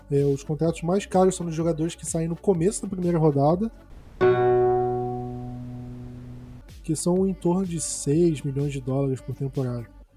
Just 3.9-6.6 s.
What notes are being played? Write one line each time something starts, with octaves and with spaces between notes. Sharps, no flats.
B2 F#4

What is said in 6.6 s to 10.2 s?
que são em torno de 6 milhões de dólares por temporada.